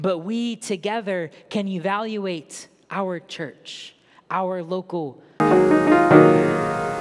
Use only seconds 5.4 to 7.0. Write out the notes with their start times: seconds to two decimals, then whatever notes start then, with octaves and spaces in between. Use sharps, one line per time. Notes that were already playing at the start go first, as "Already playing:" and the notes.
Already playing: D#3 G#3 A#3 D#4 G#4
5.51 F#3 F#4
5.71 D#4
5.87 D#4
5.92 F4
6.11 D#3 F#3 A#3 D#4 F#4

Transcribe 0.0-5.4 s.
But we together can evaluate our church, our local